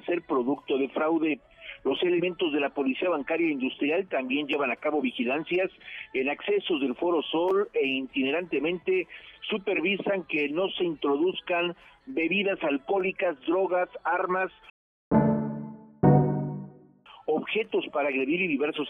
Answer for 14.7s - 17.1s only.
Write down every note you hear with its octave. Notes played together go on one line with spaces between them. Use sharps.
D3 F3 A3 D4
D3 G3 B3 D#4 F#4